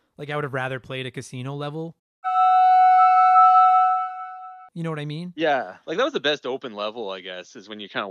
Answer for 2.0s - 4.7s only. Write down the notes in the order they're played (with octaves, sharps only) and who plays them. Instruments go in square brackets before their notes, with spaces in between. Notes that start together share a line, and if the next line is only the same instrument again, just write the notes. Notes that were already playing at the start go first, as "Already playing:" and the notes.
[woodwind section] F#5 E6